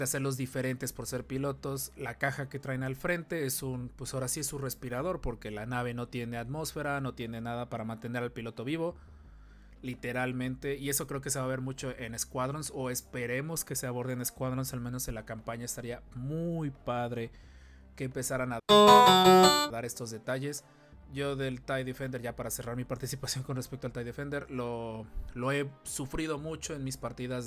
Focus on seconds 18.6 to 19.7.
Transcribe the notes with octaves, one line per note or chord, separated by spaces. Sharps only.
G#3
B3
F#3
F#3
D4